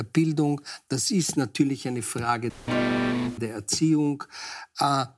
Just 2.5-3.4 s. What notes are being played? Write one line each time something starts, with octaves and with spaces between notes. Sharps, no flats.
B2 G3 A3 B3 D#4 F4